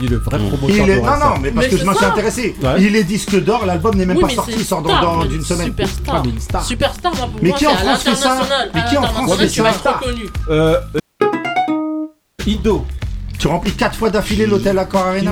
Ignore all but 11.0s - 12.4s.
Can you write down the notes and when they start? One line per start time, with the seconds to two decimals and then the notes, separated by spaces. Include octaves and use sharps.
11.21 G#4
11.33 E4
11.45 F5
11.56 F#5
11.68 D#4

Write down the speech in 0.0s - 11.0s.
le vrai promoteur Il est... d'Orelsan. Non, non, mais parce Mais que je m'en suis intéressé. Ouais. Il est disque d'or, l'album n'est même Oui, pas sorti, il sort dans, une semaine. Superstar. Superstar, Mais qui en France fait ça. Mais qui en France fait ça être